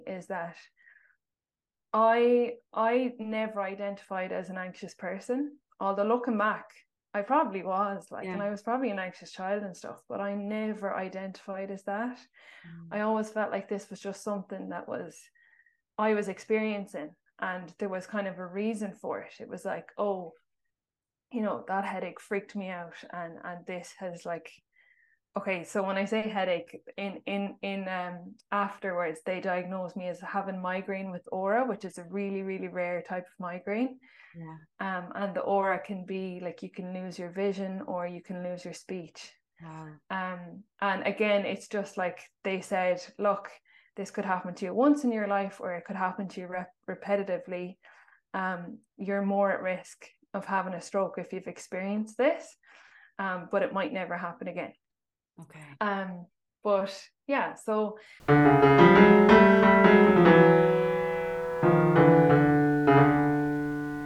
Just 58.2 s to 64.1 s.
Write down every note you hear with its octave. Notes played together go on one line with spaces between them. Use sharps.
D3
C#3
C#3
F3 G3
F#3 G#3
G3 A3
G3 A3
F#3 G#3
F#3
F3
E3 F#3
D#3 F3
D3 E3
D3
C#3
D3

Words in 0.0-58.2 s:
is that I I never identified as an anxious person. Although looking back, I probably was like, yeah. and I was probably an anxious child and stuff, but I never identified as that. Mm. I always felt like this was just something that was I was experiencing, and there was kind of a reason for it. It was like, oh, you know, that headache freaked me out, and and this has like okay so when i say headache in in in um afterwards they diagnosed me as having migraine with aura which is a really really rare type of migraine. Yeah. Um and the aura can be like you can lose your vision or you can lose your speech. Wow. um and again it's just like they said look this could happen to you once in your life or it could happen to you rep- repetitively. Um you're more at risk of having a stroke if you've experienced this. Um but it might never happen again Okay. Um, but yeah, so